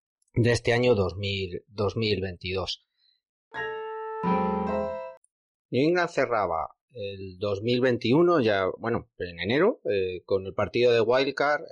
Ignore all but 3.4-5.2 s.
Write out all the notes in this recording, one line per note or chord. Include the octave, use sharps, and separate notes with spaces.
A4 G#6 A#6 F7
E2 F#3 G#3 C4 G5 B5
C5 E5 A#5